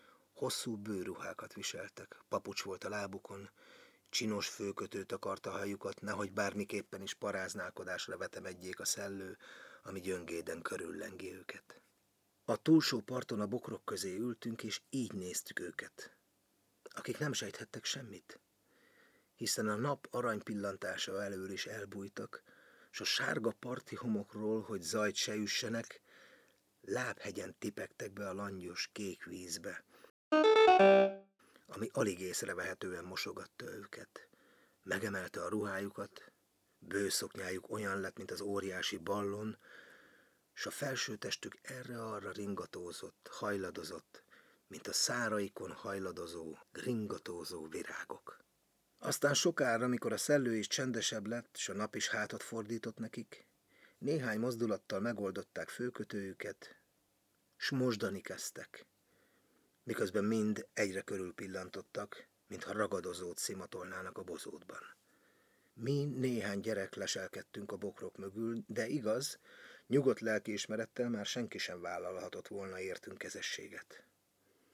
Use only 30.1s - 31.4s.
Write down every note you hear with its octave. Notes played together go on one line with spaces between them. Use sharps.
D#4
A4
A4
F#4
G3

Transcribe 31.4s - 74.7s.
ami alig észrevehetően mosogatta őket. Megemelte a ruhájukat, bőszoknyájuk olyan lett, mint az óriási ballon, s a felső testük erre-arra ringatózott, hajladozott, mint a száraikon hajladozó, ringatózó virágok. Aztán sokára, mikor a szellő is csendesebb lett, s a nap is hátat fordított nekik, néhány mozdulattal megoldották főkötőjüket, s mosdani kezdtek, miközben mind egyre körül pillantottak, mintha ragadozót szimatolnának a bozótban. Mi néhány gyerek leselkedtünk a bokrok mögül, de igaz, nyugodt lelkiismerettel már senki sem vállalhatott volna értünk kezességet.